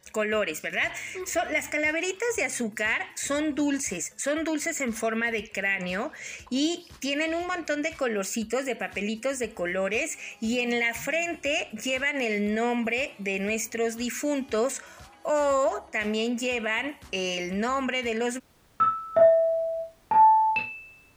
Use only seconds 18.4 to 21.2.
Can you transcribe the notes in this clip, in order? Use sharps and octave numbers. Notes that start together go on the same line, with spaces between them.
E6
E5
A5
E7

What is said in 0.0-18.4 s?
colores, ¿verdad? Son, las calaveritas de azúcar son dulces, son dulces en forma de cráneo y tienen un montón de colorcitos, de papelitos de colores y en la frente llevan el nombre de nuestros difuntos o también llevan el nombre de los